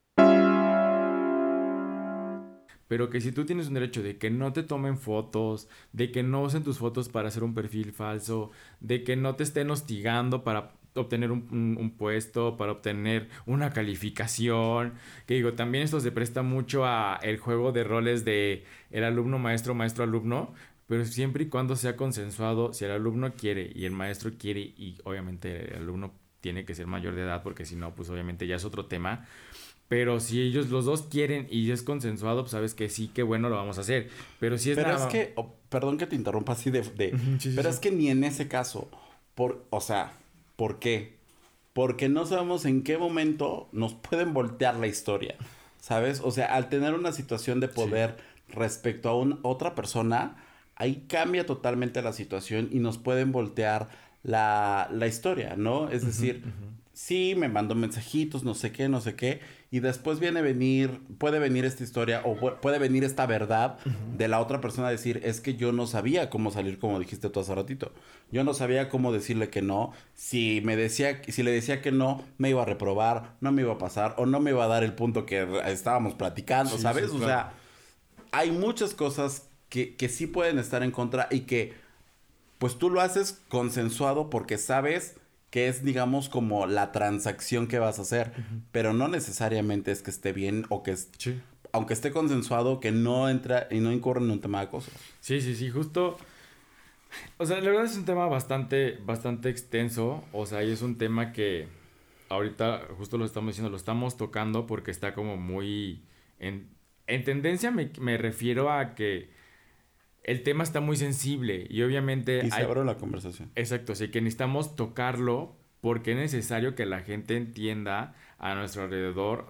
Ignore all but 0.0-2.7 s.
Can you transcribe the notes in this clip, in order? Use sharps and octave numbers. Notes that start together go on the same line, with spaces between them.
G3 C#4 F4 E5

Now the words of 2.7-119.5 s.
pero que si tú tienes un derecho de que no te tomen fotos, de que no usen tus fotos para hacer un perfil falso, de que no te estén hostigando para obtener un, puesto, para obtener una calificación, que digo, también esto se presta mucho a el juego de roles de el alumno maestro, maestro alumno, pero siempre y cuando sea consensuado, si el alumno quiere y el maestro quiere y obviamente el alumno tiene que ser mayor de edad porque si no, pues obviamente ya es otro tema. Pero si ellos los dos quieren y es consensuado, pues sabes que sí, que bueno, lo vamos a hacer. Pero si es Pero nada es que, oh, perdón que te interrumpa así de... de- sí, sí, pero sí. es que ni en ese caso, por, o sea, ¿por qué? Porque no sabemos en qué momento nos pueden voltear la historia, ¿sabes? O sea, al tener una situación de poder respecto a un- otra persona, ahí cambia totalmente la situación y nos pueden voltear la, la historia, ¿no? Es decir, sí, me mandó mensajitos, no sé qué, no sé qué, y después viene venir, puede venir esta historia o pu- puede venir esta verdad de la otra persona a decir, es que yo no sabía cómo salir, como dijiste tú hace ratito. Yo no sabía cómo decirle que no. Si me decía, si le decía que no, me iba a reprobar, no me iba a pasar, o no me iba a dar el punto que estábamos platicando, Sí, ¿sabes? sí, O sea, hay muchas cosas que, que sí pueden estar en contra y que pues tú lo haces consensuado porque sabes que es, digamos, como la transacción que vas a hacer, pero no necesariamente es que esté bien o que, es- Sí. aunque esté consensuado, que no entra y no incurre en un tema de acoso. Sí, sí, sí, justo. O sea, la verdad es un tema bastante, bastante extenso. O sea, y es un tema que ahorita justo lo estamos diciendo, lo estamos tocando porque está como muy en, en tendencia. Me, me refiero a que el tema está muy sensible y obviamente Y se hay- abre la conversación. Exacto, sí, que necesitamos tocarlo porque es necesario que la gente entienda a nuestro alrededor